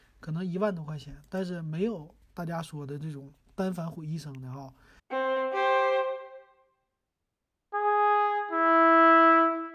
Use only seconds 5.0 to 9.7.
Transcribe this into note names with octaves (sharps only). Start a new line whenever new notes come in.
C4
G4 C5
G#4
E4